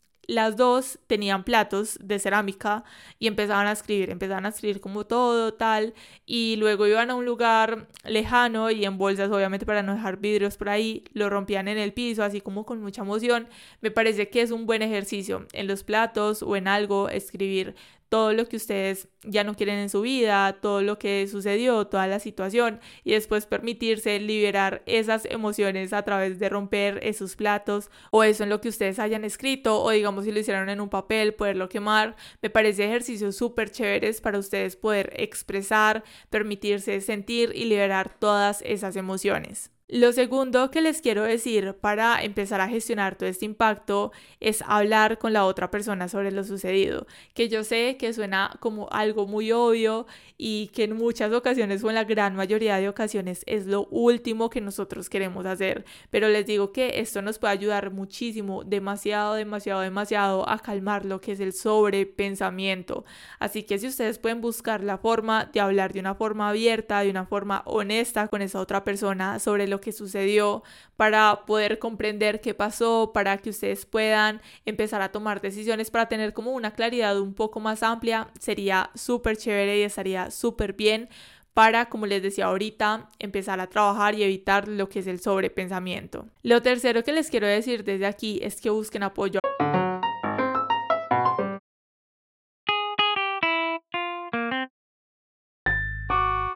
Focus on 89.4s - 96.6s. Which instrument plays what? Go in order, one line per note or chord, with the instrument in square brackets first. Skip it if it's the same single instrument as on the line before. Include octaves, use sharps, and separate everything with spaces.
[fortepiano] C#5
D3
F#3
A#5
G#1
C4
E6
A#5
E5
B2
C6
G3
[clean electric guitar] G#4
G#4
G4
E4
F4
A#3
C4
[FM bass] G#1 [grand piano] A6
[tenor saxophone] F#4 [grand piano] D6